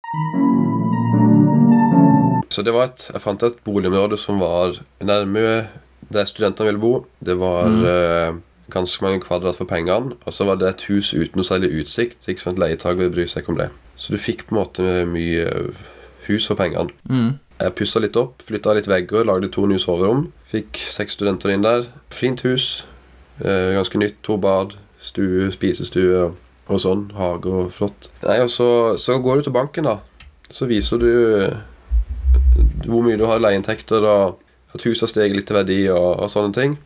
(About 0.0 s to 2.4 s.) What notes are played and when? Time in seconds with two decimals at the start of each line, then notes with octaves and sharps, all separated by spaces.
0.04 A#5
0.13 D#3 B5
0.33 F#3 A#3 C#4 E4
0.53 A#2
0.72 F3 A3
0.93 A#2 A#5
1.13 F#3 A3 D4
1.31 D3
1.52 G3 A#3
1.70 D3 A5
1.91 F3 A3 C#4
2.11 B2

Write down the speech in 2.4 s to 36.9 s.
Så det var et, jeg fant et boligområde som var nærme der studentene ville bo. Det var eh, ganske mange kvadrat for pengene. Og så var det et hus uten noe særlig utsikt. Ikke sånn at Leietak ville bry seg om det. Så du fikk på en måte mye hus for pengene. Mm. Jeg pussa litt opp, flytta litt vegger, lagde to nye soverom. Fikk seks studenter inn der. Fint hus. Eh, ganske nytt. To bad, stue, spisestue og sånn. Hage og flott. Nei, og så, så går du til banken, da. Så viser du eh, hvor mye du har i leieinntekter, og at huset har steget litt i verdi, og, og sånne ting.